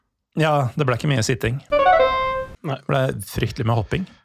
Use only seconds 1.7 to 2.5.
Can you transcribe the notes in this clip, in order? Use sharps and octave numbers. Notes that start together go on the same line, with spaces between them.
D5
C#5
F#5
E5
C5